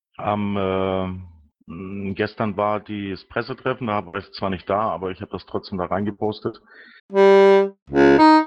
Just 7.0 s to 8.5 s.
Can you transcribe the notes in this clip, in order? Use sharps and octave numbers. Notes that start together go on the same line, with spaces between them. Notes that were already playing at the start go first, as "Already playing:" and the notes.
G3
C#2
D#4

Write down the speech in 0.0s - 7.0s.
Am äh, gestern war das Pressetreffen. Da war ich zwar nicht da, aber ich habe das trotzdem da reingepostet.